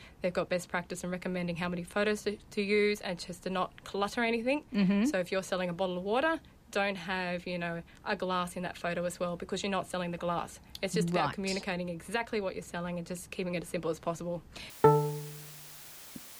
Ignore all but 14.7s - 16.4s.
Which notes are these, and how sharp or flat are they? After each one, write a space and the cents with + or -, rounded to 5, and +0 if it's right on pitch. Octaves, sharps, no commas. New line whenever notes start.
D3 +35 A4 +0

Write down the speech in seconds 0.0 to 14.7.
They've got best practice in recommending how many photos to, to use and just to not clutter anything. Mm-hmm. So if you're selling a bottle of water, don't have, you know, a glass in that photo as well because you're not selling the glass. It's just about communicating exactly what you're selling and just keeping it as simple as possible.